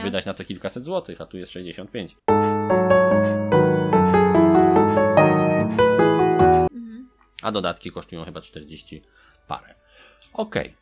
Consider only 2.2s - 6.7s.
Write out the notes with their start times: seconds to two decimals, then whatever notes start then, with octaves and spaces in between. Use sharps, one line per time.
2.28 G#2 A4
2.70 F#3 C#5
2.90 C#5
3.11 G#2 C#5
3.52 D#3 F#3 B4
3.93 F#2 A4
4.14 G#4
4.35 E3 E4
4.55 F#4
4.76 G#2 A4
4.97 C#5
5.17 D#3 F#3 D#5
5.58 A2
5.79 B4
5.98 E3 G#4
6.19 F#4
6.39 E2 F#4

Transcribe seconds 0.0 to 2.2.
wydać na to kilkaset złotych, a tu jest 65.